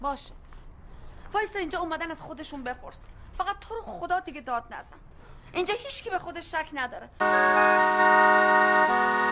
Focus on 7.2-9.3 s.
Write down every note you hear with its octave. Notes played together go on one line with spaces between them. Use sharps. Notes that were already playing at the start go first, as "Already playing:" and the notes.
Already playing: G#3 D#4 F#4
C#5
G#5
A#5
A#5
G#3 B3 F#4